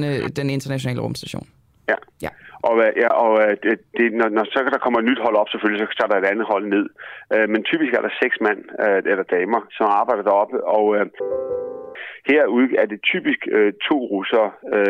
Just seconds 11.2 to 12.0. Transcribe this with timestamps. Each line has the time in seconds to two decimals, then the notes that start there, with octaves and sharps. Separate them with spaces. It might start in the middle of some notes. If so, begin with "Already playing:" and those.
Already playing: G4 A4 B4
11.31 C5
11.50 B4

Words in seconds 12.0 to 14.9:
herude er det typisk to russere,